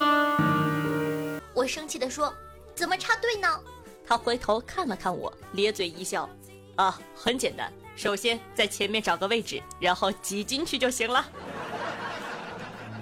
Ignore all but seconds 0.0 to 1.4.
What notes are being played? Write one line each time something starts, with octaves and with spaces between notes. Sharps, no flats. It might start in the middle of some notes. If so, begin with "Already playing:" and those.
Already playing: D4 D#4
D#3
A#4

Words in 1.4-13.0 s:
我生气的说：“怎么插队呢他回头看了看我，咧嘴一笑，啊，很简单，首先在前面找个位置，然后挤进去就行了。